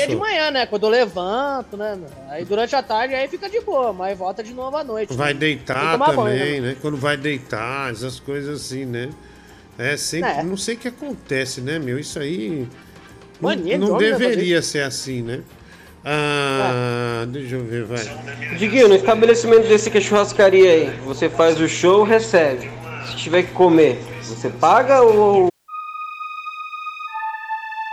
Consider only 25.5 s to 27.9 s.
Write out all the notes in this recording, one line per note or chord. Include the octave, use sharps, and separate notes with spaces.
D#6
D#6
A5